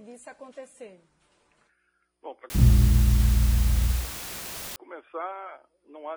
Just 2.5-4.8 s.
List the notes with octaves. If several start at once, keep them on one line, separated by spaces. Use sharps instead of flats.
E1 A#1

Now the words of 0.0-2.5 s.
disso acontecer? Bom, para